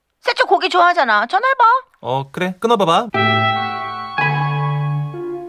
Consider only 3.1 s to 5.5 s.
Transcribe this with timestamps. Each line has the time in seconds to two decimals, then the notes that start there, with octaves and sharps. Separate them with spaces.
3.14 A2 G4 E5
3.55 F#5 C#6
4.18 D3 G#5 B5
5.14 F4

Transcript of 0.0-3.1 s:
셋째 고기 좋아하잖아. 전화해봐. 어, 그래. 끊어봐봐.